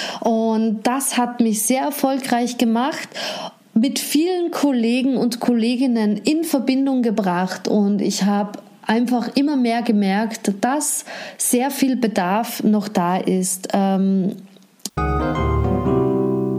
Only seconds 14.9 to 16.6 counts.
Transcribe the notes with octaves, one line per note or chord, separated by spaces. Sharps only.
C#2 D#3 G#4 F#5 D#6
B3 D#4 A#4 C5 F5
D2 A2 G4 C6
F#3 G3 B3 F4 F#4
C3 G3 E4 F#4 G4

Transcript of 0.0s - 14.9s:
Und das hat mich sehr erfolgreich gemacht mit vielen Kollegen und Kolleginnen in Verbindung gebracht und ich habe einfach immer mehr gemerkt, dass sehr viel Bedarf noch da ist ähm,